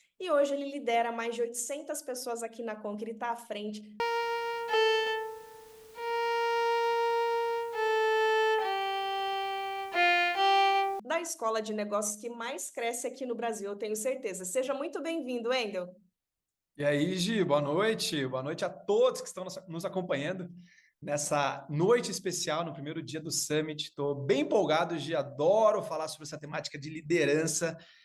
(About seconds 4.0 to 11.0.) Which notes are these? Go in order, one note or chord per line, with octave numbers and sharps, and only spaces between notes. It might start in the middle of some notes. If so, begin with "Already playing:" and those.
Already playing: A#4
A4
A#4
A4
G4
F4
G4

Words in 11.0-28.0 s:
da escola de negócios que mais cresce aqui no Brasil, eu tenho certeza. Seja muito bem-vindo, Endel. E aí, Gi, boa noite. Boa noite a todos que estão nos acompanhando nessa noite especial, no primeiro dia do Summit. Estou bem empolgado, Gi, adoro falar sobre essa temática de liderança.